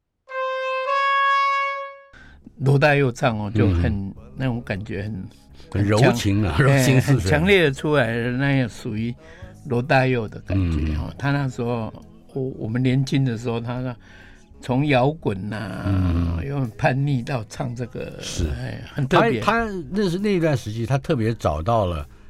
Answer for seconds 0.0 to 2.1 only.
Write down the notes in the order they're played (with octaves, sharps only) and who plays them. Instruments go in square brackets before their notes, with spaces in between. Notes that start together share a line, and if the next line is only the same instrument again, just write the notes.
[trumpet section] C5
C#5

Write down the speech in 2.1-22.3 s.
罗大佑唱哦，就很、嗯、那种感觉很，很柔情啊，柔情似水，强烈的出来的那样属于罗大佑的感觉哦。嗯、他那时候我我们年轻的时候，他那。从摇滚呐，又叛逆到唱这个，是。哎，很特别。他那是那一段时期，他特别找到了